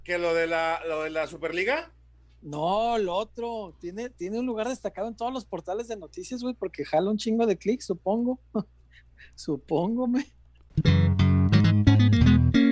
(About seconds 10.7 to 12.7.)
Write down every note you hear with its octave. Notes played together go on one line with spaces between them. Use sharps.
D#3
F#2 C#3 E3
F#2 C#3
G#2 D#3 F#3
E3 G#3
G#2 C#4
B3
A#3
E2 B2
G#3 B3
A#3 C#4